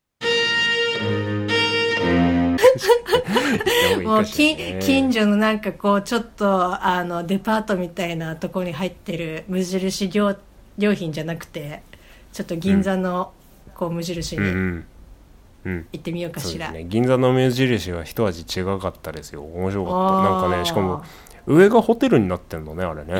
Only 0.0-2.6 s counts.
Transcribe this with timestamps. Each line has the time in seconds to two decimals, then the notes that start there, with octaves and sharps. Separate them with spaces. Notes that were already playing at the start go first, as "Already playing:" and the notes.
0.22 A#4
0.99 G#2
1.49 A#4
2.01 F2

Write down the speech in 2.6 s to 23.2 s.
もう近近所のなんかこうちょっとあのデパートみたいなところに入ってる無印良良品じゃなくてちょっと銀座のこう無印に行ってみようかしら、ね。銀座の目印は一味違かったですよ。面白かった。なんかねしかも上がホテルになってんのねあれね。